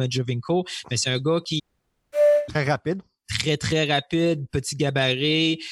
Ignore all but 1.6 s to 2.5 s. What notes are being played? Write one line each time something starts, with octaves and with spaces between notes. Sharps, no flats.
D5